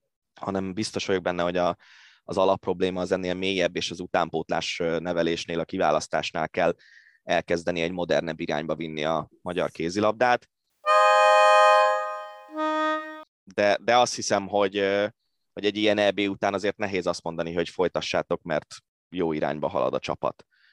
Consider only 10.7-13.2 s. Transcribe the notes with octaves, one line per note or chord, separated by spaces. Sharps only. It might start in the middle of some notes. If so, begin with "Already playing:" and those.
C5 D#5 G#5
D#4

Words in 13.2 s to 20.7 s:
de, de azt hiszem, hogy hogy egy ilyen EB után azért nehéz azt mondani, hogy folytassátok, mert jó irányba halad a csapat.